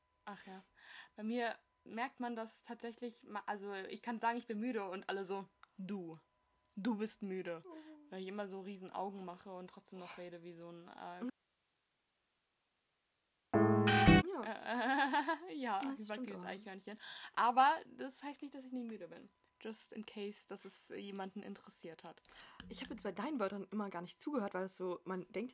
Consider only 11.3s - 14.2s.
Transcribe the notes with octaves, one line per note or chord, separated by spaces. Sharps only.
A2 G#3
F#4 G5
G1 G2 E3 F#4